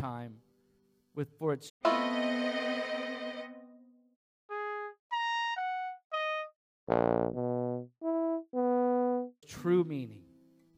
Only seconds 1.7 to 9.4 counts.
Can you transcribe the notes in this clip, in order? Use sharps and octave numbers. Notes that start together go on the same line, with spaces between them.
A3 B3 C4 E4 F4 D#5
G#4
A#5
F#5
D#5
A#1
B2
E4
B3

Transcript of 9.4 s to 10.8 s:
true meaning.